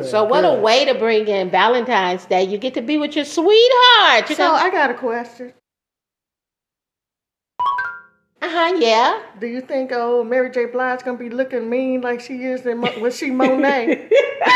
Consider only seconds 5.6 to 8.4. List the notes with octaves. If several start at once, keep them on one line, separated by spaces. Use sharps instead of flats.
B5
C#6
B5
G6
F6